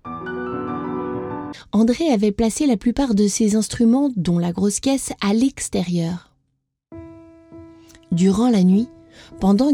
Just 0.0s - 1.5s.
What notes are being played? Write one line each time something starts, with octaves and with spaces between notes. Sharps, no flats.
E2 D6
F#3
F#6
B3
E6
D3
E2 D6
F#3 B5
B3
D3
D3 A5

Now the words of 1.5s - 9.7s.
André avait placé la plupart de ses instruments, dont la grosse caisse, à l'extérieur. Durant la nuit, pendant